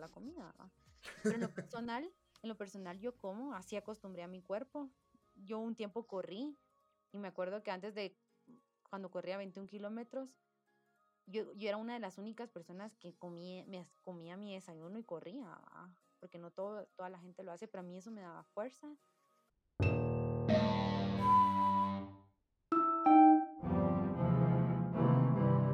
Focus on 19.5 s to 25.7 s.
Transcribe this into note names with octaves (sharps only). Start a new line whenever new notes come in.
D#1 G2 E7
G2 A3 D#5
B5
E4 E6
D#4 G5
G1 E2 F3 G3 C4
D#2 C3 E3 F3 G#3
C3 D#3 E3 A3 A#3 C4
G2 C3 D#3 E3 G3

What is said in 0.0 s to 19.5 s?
la comida. Pero en lo personal, en lo personal yo como, así acostumbré a mi cuerpo. Yo un tiempo corrí y me acuerdo que antes de cuando corría 21 kilómetros, yo, era una de las únicas personas que comía, me, comía mi desayuno y corría, porque no todo, toda la gente lo hace, pero a mí eso me daba fuerza.